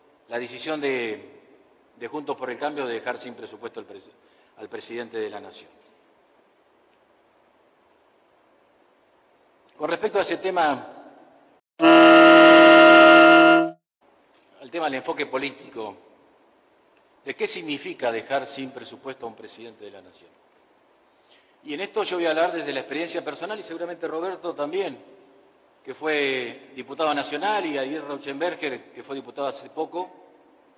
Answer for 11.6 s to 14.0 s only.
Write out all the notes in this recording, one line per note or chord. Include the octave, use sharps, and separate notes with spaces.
E3 D#5 F5